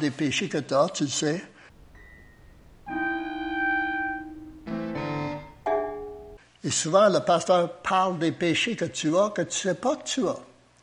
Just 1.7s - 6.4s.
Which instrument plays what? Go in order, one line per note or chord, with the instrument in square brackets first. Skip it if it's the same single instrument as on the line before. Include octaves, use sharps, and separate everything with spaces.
[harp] A#6 B6
[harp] C4 D#4 E4 [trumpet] G5
[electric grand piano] E3 C4 [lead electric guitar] A3
[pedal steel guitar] D3 [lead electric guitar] D5 A#5
[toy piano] D4 G#4 D#5 E5 F#5 G#5